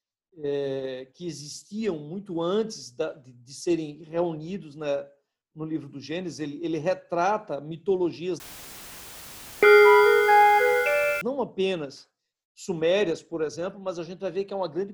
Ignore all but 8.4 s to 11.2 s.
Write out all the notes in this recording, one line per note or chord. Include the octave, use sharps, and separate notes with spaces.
G#4 F6 F#6 C7
B5
A#4
G#5
B4
D5 D7 E7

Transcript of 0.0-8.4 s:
é, que existiam muito antes da, de, de, serem reunidos na, no livro do Gênesis, ele, ele retrata mitologias